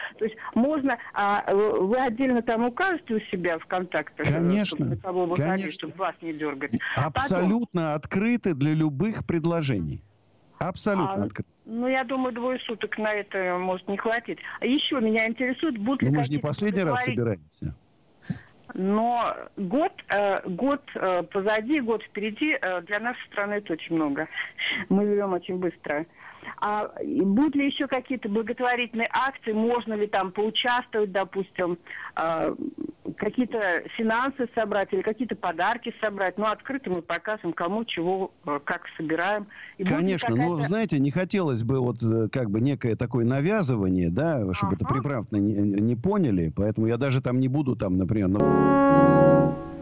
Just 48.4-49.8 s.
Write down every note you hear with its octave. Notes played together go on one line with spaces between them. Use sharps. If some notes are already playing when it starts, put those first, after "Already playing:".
Already playing: D2 C#3 F#3 C#4
E2 D3 F#3